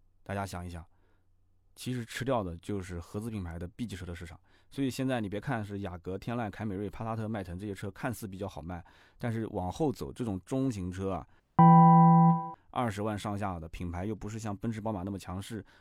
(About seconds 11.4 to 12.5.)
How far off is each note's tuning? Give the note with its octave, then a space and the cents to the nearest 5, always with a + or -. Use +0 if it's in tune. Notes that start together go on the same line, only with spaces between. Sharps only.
E3 +25 G5 +0 B5 +0